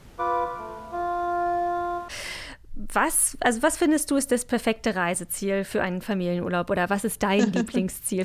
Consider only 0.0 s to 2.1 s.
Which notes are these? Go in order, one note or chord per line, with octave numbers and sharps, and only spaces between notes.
F4 B4 D6
A3
F4